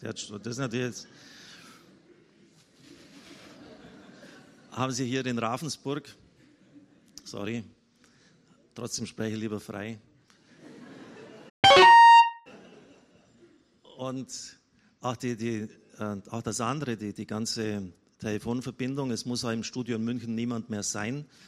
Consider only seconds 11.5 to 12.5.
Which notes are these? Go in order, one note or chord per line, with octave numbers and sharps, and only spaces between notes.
G5
C#5
F#4
A#5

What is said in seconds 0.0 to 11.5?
Das ist natürlich jetzt, haben Sie hier in Ravensburg, sorry, trotzdem spreche ich lieber frei.